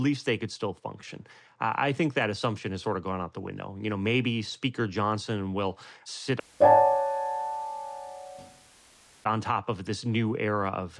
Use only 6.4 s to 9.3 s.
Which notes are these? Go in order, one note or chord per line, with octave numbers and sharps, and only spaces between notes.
C#5 D5 F#5 G#5 A5